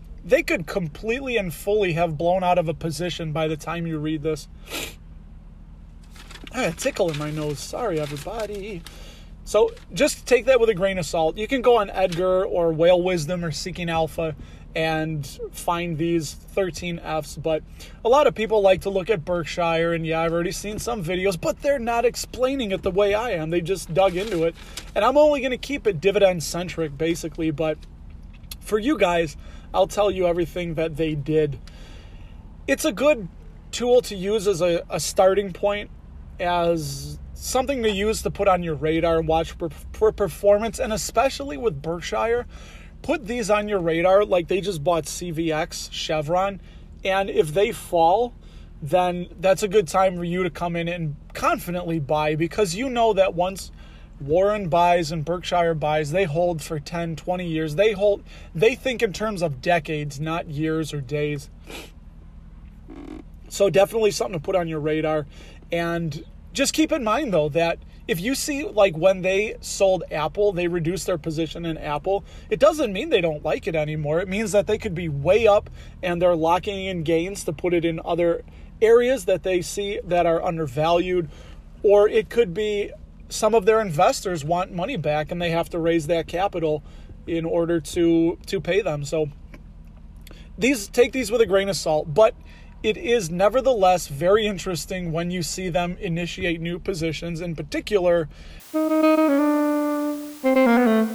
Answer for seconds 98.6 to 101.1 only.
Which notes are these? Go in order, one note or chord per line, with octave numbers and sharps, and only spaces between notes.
D#4
D#4
D#4
D#4
C#4
D4
C4
C4
A#3
B3
A3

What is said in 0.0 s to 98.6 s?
They could completely and fully have blown out of a position by the time you read this. I had a tickle in my nose. Sorry, everybody. So just take that with a grain of salt. You can go on Edgar or Whale Wisdom or Seeking Alpha and find these 13Fs. But a lot of people like to look at Berkshire, and yeah, I've already seen some videos, but they're not explaining it the way I am. They just dug into it. And I'm only going to keep it dividend centric, basically. But for you guys, I'll tell you everything that they did. It's a good tool to use as a, a starting point as something to use to put on your radar and watch for, for performance, and especially with Berkshire, put these on your radar like they just bought CVX, Chevron, and if they fall, then that's a good time for you to come in and confidently buy because you know that once Warren buys and Berkshire buys, they hold for 10, 20 years. They hold they think in terms of decades, not years or days. So definitely something to put on your radar. And just keep in mind though that if you see like when they sold Apple, they reduced their position in Apple, it doesn't mean they don't like it anymore. It means that they could be way up and they're locking in gains to put it in other areas that they see that are undervalued or it could be some of their investors want money back and they have to raise that capital in order to to pay them. So these take these with a grain of salt, but it is nevertheless very interesting when you see them initiate new positions, in particular,